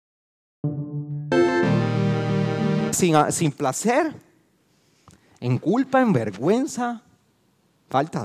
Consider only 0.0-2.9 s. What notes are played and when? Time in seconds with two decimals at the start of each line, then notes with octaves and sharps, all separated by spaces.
0.64 D3
1.32 C4 F4 A4 C5 A5 G6
1.63 A#2 D#3 G3
2.58 A3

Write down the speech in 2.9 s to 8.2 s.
sin, sin placer, en culpa, en vergüenza, falta